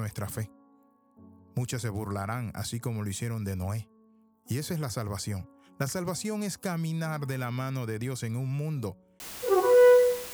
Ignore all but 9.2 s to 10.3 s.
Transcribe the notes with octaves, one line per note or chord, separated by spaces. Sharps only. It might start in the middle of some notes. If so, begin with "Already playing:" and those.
B4
G4
F#4
B4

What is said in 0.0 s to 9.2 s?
nuestra fe. Muchos se burlarán, así como lo hicieron de Noé. Y esa es la salvación. La salvación es caminar de la mano de Dios en un mundo